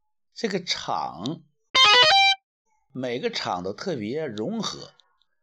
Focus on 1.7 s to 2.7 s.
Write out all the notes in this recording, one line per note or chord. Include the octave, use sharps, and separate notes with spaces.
C5
G#4
B4
D#5
G5